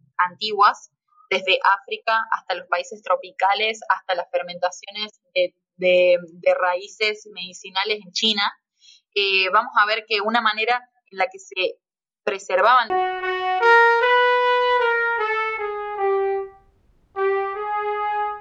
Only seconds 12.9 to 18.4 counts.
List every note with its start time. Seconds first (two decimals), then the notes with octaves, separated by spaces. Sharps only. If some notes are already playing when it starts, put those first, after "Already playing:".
Already playing: F#4
13.21 F#4
13.60 A#4
14.00 B4
14.79 A#4
15.19 A4
15.58 G#4
15.97 G4
17.16 G4
17.54 G#4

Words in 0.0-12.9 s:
antiguas, desde África hasta los países tropicales, hasta las fermentaciones de, raíces medicinales en China, eh, vamos a ver que una manera en la que se preservaban